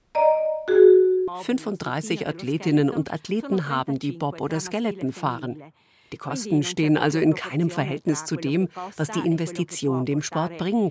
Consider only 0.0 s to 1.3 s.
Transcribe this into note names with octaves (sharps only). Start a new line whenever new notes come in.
D5 D#5 A#5
F#4 G#4